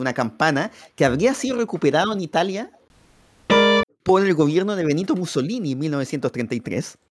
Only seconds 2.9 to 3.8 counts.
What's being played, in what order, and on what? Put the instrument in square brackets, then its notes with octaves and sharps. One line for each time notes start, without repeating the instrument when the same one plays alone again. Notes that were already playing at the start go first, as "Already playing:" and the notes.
[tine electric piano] G#3 A#4 B5 [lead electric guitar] D5